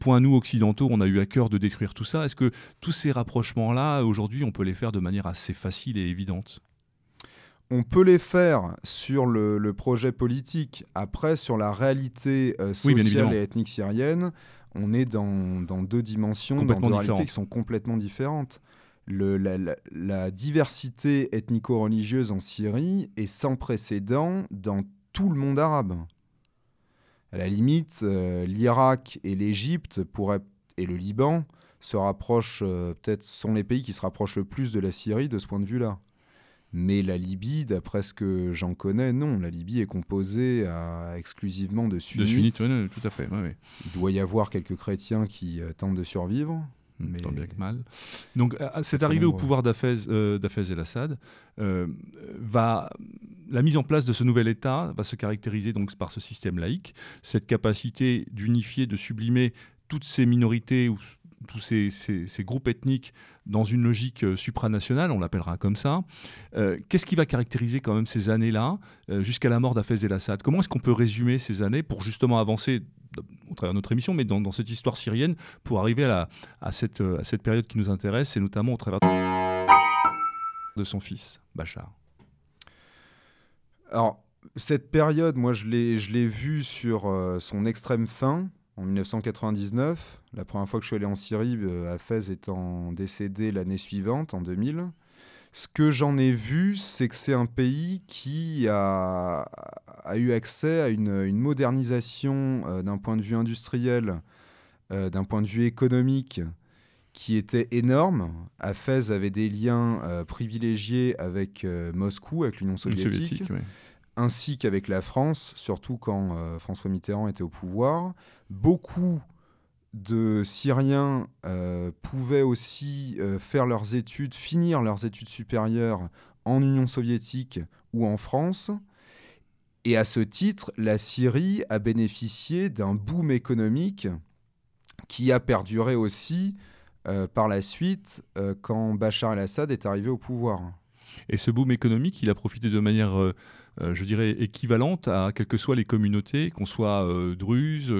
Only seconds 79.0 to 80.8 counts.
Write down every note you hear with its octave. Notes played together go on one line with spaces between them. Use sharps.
F#2
G5 A#5 B5 D#6 C#7
E6